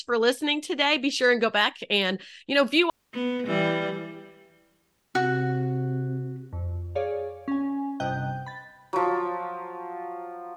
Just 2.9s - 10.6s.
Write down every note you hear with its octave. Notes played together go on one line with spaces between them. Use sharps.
B3
E3 G3
C3 F#4
F2
G#4 C#5 D5 F5
C#4 G#5
G1 C3 D#5 G5 F#6 G6
B5 A6
F3 F#3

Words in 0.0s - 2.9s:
for listening today. Be sure and go back and you know view